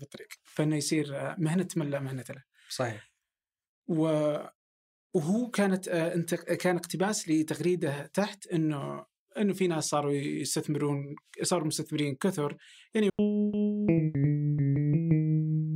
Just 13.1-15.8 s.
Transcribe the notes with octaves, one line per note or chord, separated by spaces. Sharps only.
G#3
G#3
E3
D#3
C#3
D3
C#3
D3
E3
D#3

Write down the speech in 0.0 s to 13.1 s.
الطريق فإنه يصير مهنة من لا مهنة له. صحيح. و وهو كانت آه، انت كان اقتباس لتغريدة تحت إنه إنه في ناس صاروا يستثمرون صاروا مستثمرين كثر. يعني